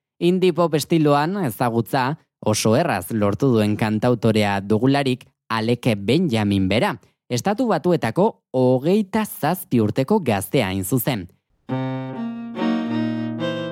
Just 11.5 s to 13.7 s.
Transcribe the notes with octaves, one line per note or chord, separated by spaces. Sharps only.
C3
A#3
F#3 A#3 D#4
A#2 D#4
E3 C5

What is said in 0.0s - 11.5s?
indie pop estiloan ezagutza oso erraz lortu duen kantautorea dugularik Aleke Benjamin bera, estatu batuetako hogeita zazpi urteko gaztea hain zuzen.